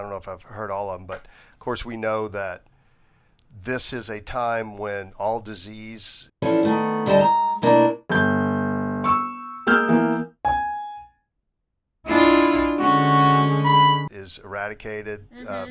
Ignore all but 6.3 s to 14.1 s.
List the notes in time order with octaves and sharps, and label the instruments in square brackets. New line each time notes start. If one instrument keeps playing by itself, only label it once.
[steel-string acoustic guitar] E3 F3 C#4 D4 A4
D#3 A3 B3
D2 D3 G3 D#5 G5 A5
G#3 A#5
B2 A3 A#3 D4 E4
[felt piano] G1 G6
C#6 E6
G#3 A#3 E6 F6 G6
E3 A#3 B3
[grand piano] G#5
[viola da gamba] G#3 D4 F4 [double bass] E4
[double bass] D3 G#3 [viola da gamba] C#4 [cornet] F#4
[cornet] B5